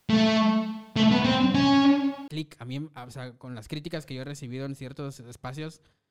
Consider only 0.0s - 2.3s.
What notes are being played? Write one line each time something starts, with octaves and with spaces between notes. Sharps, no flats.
A3
A3
B3
C4
C#4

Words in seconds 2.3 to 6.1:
clic. A mí, o sea, con las críticas que yo he recibido en ciertos espacios,